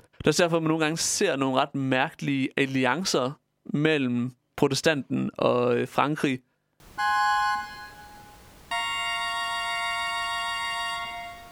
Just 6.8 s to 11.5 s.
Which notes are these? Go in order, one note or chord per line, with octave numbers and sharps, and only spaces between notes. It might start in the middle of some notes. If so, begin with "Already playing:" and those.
G#5 C6 F#6
F5 A#5 C#6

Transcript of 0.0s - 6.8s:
det er derfor, man nogle gange ser nogle ret mærkelige alliancer mellem protestanten og øh, Frankrig.